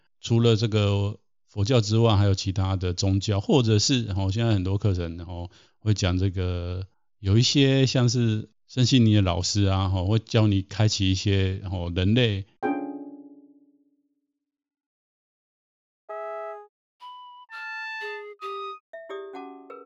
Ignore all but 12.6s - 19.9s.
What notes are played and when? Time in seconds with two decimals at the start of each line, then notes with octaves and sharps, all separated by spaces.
12.63 C#4 D4 F4 G#4 G5
16.09 G#4 E5
17.01 B5
17.52 A5 F6
18.01 G#4
18.41 G4 D#6
18.93 E5
19.09 E4 G4 G#4 D5 D#6
19.33 C#4 F#4 F#5 A5 D6
19.70 G#4 A#4 B4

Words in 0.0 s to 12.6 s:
除了这个佛教之外，还有其他的宗教，或者是哈现在很多课程然后会讲这个，有一些像是身心灵的老师啊，哈会教你开启一些哦人类